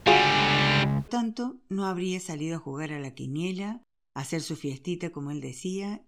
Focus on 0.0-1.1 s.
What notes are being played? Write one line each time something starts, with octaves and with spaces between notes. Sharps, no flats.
C#2 D3 G3 F4 F#4 G#4 G#5